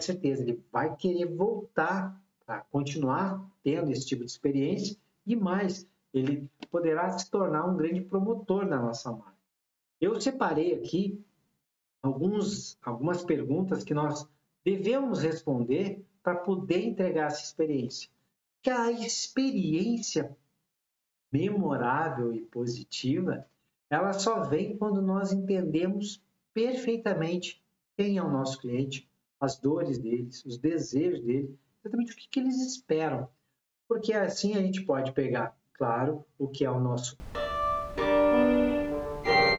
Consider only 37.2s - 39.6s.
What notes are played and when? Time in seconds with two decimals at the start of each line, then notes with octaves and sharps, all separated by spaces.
37.35 D5 E5
37.98 G3 D4 A#4 D6
38.31 B3
38.90 D3
39.25 A#1 G2 C#3 G4 A#4 G5 C7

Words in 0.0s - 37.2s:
certeza, ele vai querer voltar a continuar tendo esse tipo de experiência e mais, ele poderá se tornar um grande promotor da nossa marca. Eu separei aqui alguns, algumas perguntas que nós devemos responder para poder entregar essa experiência. Que a experiência memorável e positiva, ela só vem quando nós entendemos perfeitamente quem é o nosso cliente, as dores deles, os desejos dele, exatamente o que, que eles esperam. Porque assim a gente pode pegar claro, o que é o nosso